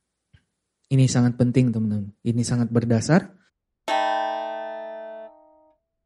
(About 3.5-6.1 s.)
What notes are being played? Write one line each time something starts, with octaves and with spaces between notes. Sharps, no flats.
A3 D#4 G5 B5